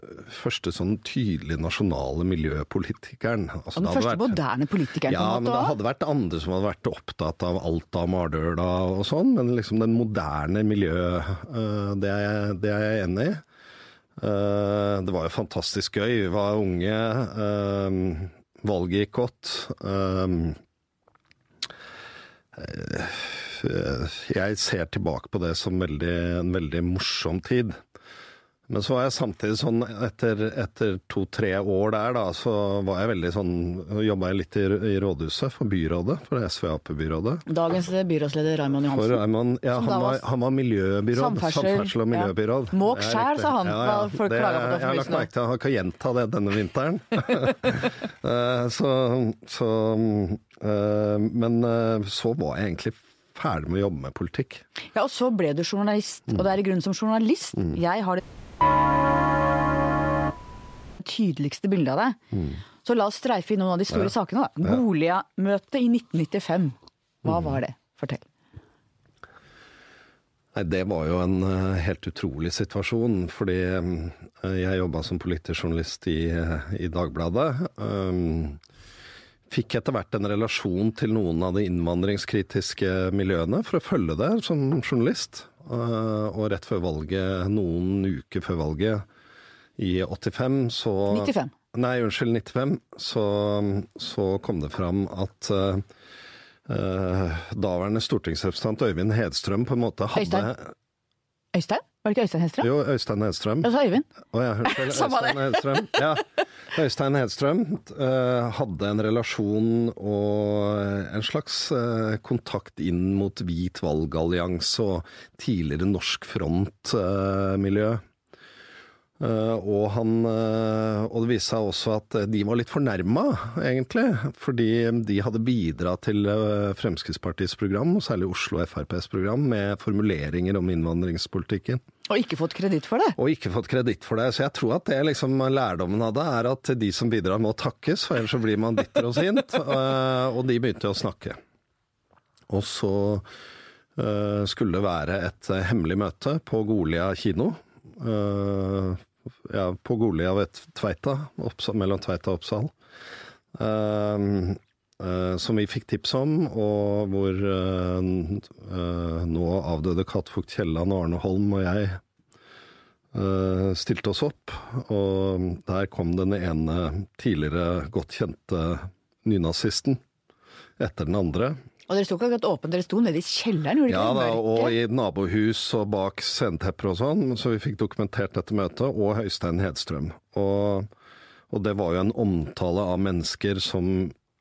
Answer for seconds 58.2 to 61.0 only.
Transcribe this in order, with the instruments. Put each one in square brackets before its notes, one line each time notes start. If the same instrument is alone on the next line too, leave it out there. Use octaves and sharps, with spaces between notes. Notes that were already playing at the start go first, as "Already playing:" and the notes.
[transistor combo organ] D2 D#4 [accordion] C#4 F4 [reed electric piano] B5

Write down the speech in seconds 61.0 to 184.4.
det tydeligste bildet av deg. Så la oss streife i noen av de store sakene. da. Golia-møtet i 1995. Hva var det? Fortell. Nei, Det var jo en eh, helt utrolig situasjon, fordi eh, jeg jobba som politisk journalist i, eh, i Dagbladet. Um, fikk etter hvert en relasjon til noen av de innvandringskritiske miljøene for å følge det som journalist. Eh, og rett før valget, noen uker før valget i 85, så 95. Nei, unnskyld, 95. Så, så kom det fram at eh, daværende stortingsrepresentant Øyvind Hedstrøm på en måte hadde Øystein? Øystein? Var det ikke Øystein Hedstrøm? Jo, Øystein Hedstrøm. Jeg sa Øyvind. Å ja, unnskyld. Øystein Hedstrøm. Ja. Øystein Hedstrøm eh, hadde en relasjon og en slags eh, kontakt inn mot Hvit valgallianse og tidligere Norsk Front-miljø. Eh, og, han, eh, og det viste seg også at de var litt fornærma, egentlig. Fordi de hadde bidratt til eh, Fremskrittspartiets program, og særlig Oslo FrPs program, med formuleringer om innvandringspolitikken. Og ikke fått kreditt for det. Og ikke fått kreditt for det. Så jeg tror at det liksom lærdommen av det er at de som bidrar må takkes, for ellers så blir man bitter og sint. Eh, Og de begynte å snakke. Og så eh, skulle det være et eh, hemmelig møte på Golia kino. Ja, på Golia ved Tveita, Oppsal, mellom Tveita og Oppsal. Uh, uh, som vi fikk tips om, og hvor uh, nå avdøde Katfugt Kielland og Arne Holm og jeg stilte oss opp. Og der kom den ene tidligere godt kjente nynazisten etter den andre. Og dere sto ikke akkurat åpent, dere sto nede i kjelleren, gjorde Ja da, og i nabohus og bak sendtepper og sånn, så vi fikk dokumentert dette møtet, og Høystein Hedstrøm. Og, og det var jo en omtale av mennesker som